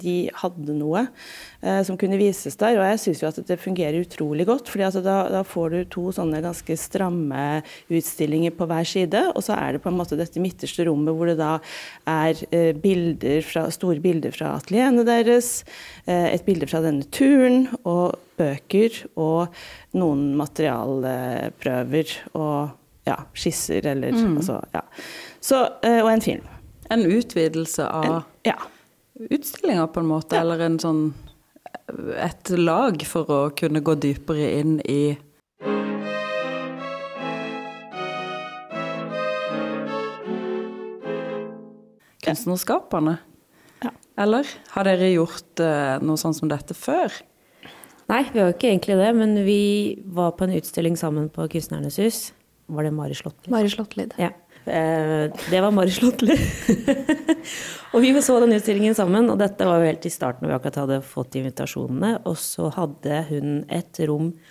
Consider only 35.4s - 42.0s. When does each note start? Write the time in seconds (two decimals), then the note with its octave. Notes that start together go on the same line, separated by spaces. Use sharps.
35.62 D#3 G#3 C#4 G#4 C5
36.01 C5 D#5
36.39 E3 C4
36.77 C#5 E5
37.16 E3 A3 C4 E5 G#5
37.93 D#3 F#3 C4 D#5 F#5
38.70 E3 A3 C4 C#5 E5
39.09 C5 D#5
39.48 D#3 A3 C#4
39.86 A4 C#5
40.25 F#3 A3 C4 F#4 A4
41.02 E3 A3 C4 G#4 C5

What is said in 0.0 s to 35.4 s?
de hadde noe eh, som kunne vises der. Og jeg syns jo at det fungerer utrolig godt. fordi altså, da, da, får du to sånne ganske stramme utstillinger på hver side. Og så er det på en måte dette midterste rommet hvor det da er eh, bilder bilder fra, store bilder fra atelierene deres, et bilde fra denne turen, og bøker og noen materialprøver og ja, skisser eller mm. altså, ja. Så, og en film. En utvidelse av en, ja. utstillinga, på en måte, ja. eller en sånn et lag for å kunne gå dypere inn i